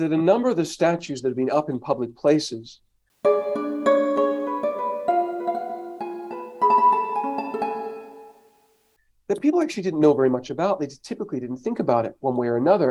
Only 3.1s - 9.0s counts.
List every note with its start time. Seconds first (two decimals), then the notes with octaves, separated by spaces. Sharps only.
3.25 G#4 D5
3.55 D4 D5
3.86 D4 C#5
4.16 G#4 C#5
4.47 B4
4.63 D5
4.79 B4
5.08 F4 F5
5.40 B4
5.47 F5
5.55 F#5
5.70 F4
6.00 F4 G#5
6.31 B4 A5
6.61 G#4 B5
6.70 A5
6.78 B5
6.92 A4 A5
7.15 G#5
7.24 C#4
7.38 A5
7.54 A4
7.62 G#5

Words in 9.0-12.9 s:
that people actually didn't know very much about. They typically didn't think about it one way or another.